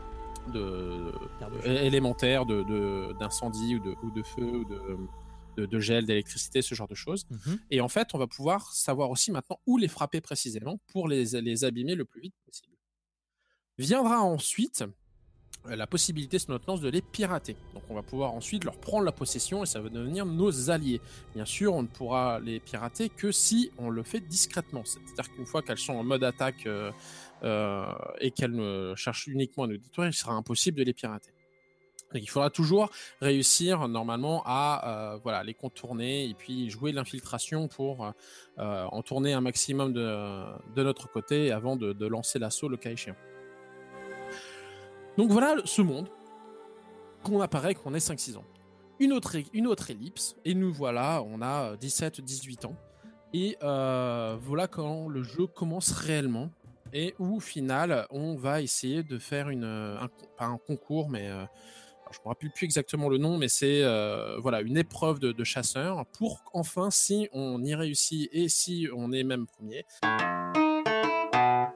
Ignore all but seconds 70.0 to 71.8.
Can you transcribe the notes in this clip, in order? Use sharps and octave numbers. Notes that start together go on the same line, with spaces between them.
A2
F2
D#4
A3
E4
B2